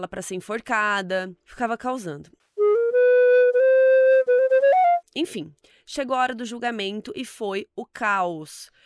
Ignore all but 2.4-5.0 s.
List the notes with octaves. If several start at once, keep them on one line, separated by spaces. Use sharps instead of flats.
G#4
A#4
B4
B4
C5
B4
C5
C5
C#5
F#5
F5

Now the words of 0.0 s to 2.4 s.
para ser enforcada. Ficava causando.